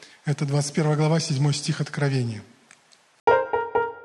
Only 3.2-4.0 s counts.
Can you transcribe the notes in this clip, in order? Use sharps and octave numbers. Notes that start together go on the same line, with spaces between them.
A#4
C5
A#4
A#4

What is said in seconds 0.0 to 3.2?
Это 21 глава, 7 стих Откровения.